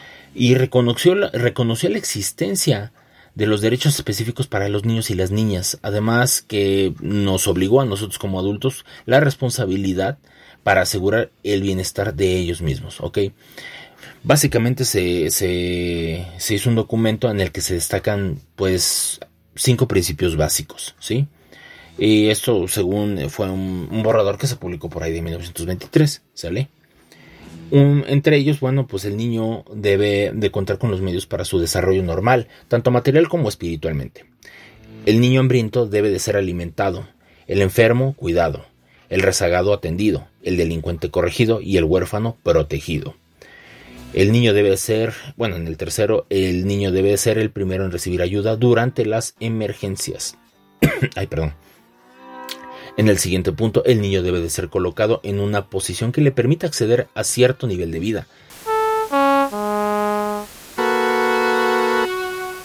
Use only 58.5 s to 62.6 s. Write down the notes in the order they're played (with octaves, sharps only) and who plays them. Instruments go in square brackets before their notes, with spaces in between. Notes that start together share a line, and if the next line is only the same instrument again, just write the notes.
[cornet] A4
C#4
G#3
[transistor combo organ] A#3 A4 B4 [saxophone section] F#4